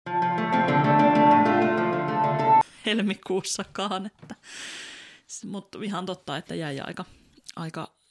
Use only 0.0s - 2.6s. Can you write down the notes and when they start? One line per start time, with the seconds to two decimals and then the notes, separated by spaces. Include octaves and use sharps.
0.06 F3
0.22 F3
0.38 A3
0.52 F3 C4
0.68 D3
0.84 A3
0.99 F3 D4
1.15 A3
1.31 A2
1.45 A3 F4
1.62 A3
1.77 F3
1.93 D3
2.08 A3
2.24 D3
2.39 D3 A4